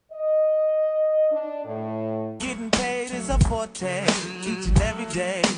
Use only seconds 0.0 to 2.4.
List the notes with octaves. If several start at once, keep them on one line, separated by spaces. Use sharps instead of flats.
D#5
D4
A2